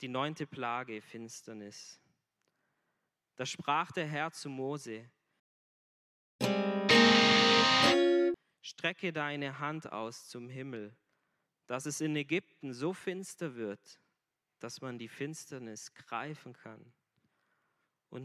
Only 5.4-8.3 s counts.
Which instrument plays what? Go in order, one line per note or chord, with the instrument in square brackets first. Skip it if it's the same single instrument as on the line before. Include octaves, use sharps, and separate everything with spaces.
[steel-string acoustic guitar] G3 G#3 C4
[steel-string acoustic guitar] G#3 A#3 A#4 [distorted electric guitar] C4 D#4
[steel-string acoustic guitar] C#4 F4 C#5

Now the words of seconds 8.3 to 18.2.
Strecke deine Hand aus zum Himmel, dass es in Ägypten so finster wird, dass man die Finsternis greifen kann. Und